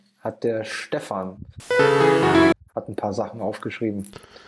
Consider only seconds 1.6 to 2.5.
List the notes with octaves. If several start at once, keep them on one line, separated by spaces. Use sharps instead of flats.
B4
C#3 A4
E3 G#4
F#2 F#4
E4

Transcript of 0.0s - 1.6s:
hat der Stefan